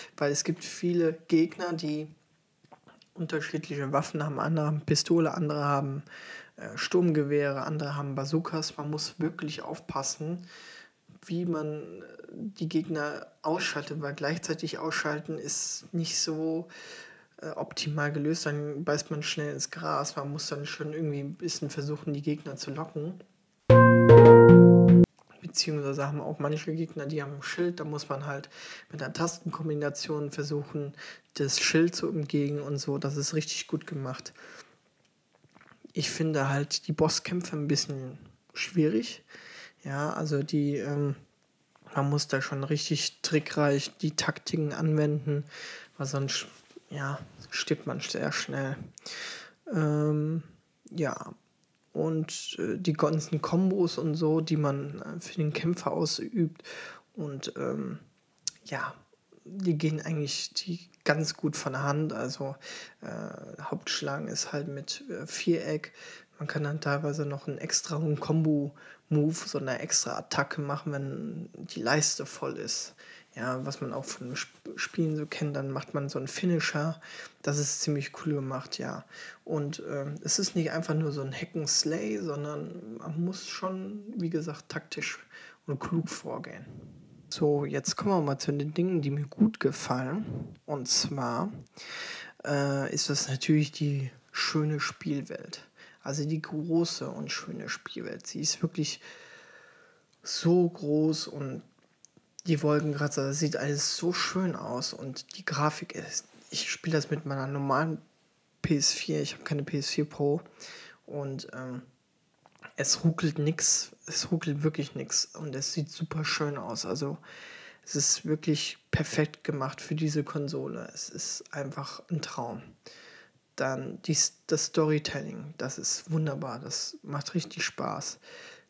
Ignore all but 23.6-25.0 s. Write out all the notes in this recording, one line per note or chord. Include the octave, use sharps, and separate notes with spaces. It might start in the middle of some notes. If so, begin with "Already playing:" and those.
A#2 C5
A#2 A#4
G#4
A#4
F3
F3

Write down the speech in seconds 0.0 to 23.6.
weil es gibt viele Gegner, die unterschiedliche Waffen haben. Andere haben Pistole, andere haben äh, Sturmgewehre, andere haben Bazookas. Man muss wirklich aufpassen, wie man äh, die Gegner ausschaltet, weil gleichzeitig ausschalten ist nicht so äh, optimal gelöst. Dann beißt man schnell ins Gras. Man muss dann schon irgendwie ein bisschen versuchen, die Gegner zu locken